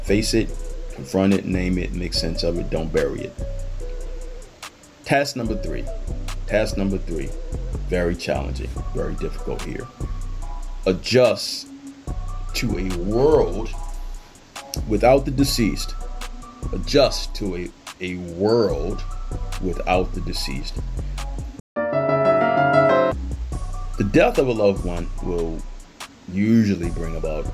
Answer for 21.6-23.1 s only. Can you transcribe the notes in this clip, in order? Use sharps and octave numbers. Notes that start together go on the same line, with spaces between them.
A#3 D5
C#3 E5
C#3 E5
F#3 E5
A#3 F5
C#3 F5
C#3 E5
F#3 C5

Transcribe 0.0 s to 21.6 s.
Face it, confront it, name it, make sense of it, don't bury it. Task number three. Task number three. Very challenging, very difficult here. Adjust to a world without the deceased. Adjust to a, a world without the deceased.